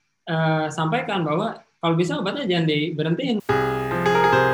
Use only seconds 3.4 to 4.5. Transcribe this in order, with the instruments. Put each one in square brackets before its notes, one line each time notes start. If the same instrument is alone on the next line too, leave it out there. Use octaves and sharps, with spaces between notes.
[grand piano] C2 G#4
F3
G#4
A#4
G#4
C3 C5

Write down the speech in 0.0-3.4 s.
eh, sampaikan bahwa kalau bisa obatnya jangan diberhentiin